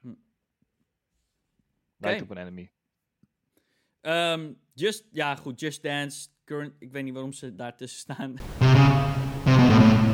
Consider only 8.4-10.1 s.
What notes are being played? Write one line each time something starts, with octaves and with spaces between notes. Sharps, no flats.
C3
C#3
C3
B2
A2
A2